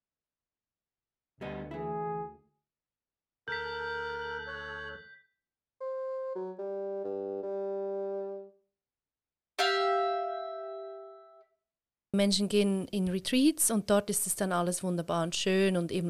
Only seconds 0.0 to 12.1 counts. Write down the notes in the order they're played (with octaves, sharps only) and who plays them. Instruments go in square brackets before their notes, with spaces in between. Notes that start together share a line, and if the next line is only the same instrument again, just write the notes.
[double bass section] D2 [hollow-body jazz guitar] G3 B3 D#5
[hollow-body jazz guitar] E3 E4 [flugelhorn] G#4
[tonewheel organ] D2 A4 F#6 [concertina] A#4 [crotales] G6 B6
[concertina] C#5
[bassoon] C5
F#3
G3
G2
G3
[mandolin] G4 E5 F5